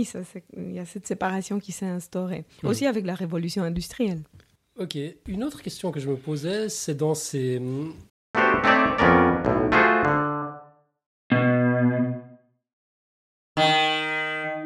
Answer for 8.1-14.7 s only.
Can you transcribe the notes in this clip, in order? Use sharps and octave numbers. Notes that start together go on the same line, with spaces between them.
A3 B3 D4 F#4 G4 C5
A3 C4 D#4 C#5 D5 E5
F2 B3 C#4 A#4 D5
B1 A2
A3 F4 F#4 G#4 C5
D3
B2
D#3